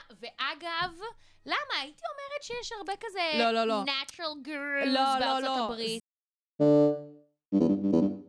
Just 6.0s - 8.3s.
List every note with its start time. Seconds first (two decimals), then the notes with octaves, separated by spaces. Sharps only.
6.60 D3
7.53 G2
7.60 E2
7.69 G2
7.83 G2
7.93 E2
8.01 G2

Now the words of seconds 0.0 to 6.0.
ואגב, למה? הייתי אומרת שיש הרבה כזה... לא, לא, לא. natural girls לא, לא, בארצות לא. הברית.